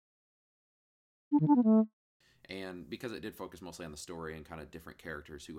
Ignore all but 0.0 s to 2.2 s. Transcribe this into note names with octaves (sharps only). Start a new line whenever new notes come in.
D4
D#3
D4
B3
A3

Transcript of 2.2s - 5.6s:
and because it did focus mostly on the story and kind of different characters who